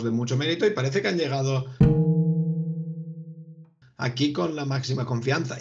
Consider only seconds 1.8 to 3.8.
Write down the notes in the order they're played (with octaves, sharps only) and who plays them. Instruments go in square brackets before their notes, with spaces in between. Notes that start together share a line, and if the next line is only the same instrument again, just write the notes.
[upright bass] D#3 E3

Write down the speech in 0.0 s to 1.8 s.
de mucho mérito y parece que han llegado